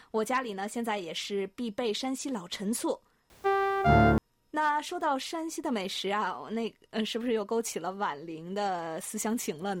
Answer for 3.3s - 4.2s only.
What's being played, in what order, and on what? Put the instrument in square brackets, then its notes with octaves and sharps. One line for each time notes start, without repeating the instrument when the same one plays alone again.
[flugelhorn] G4
[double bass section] D2 A2 A3 [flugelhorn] F5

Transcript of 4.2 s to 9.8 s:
那说到山西的美食啊，那呃是不是又勾起了婉玲的思乡情了呢？